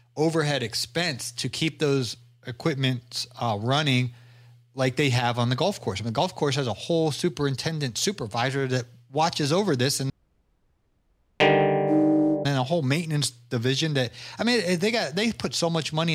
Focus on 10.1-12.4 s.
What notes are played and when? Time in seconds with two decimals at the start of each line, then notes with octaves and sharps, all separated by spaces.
11.40 D3 D#3 G3
11.89 D#4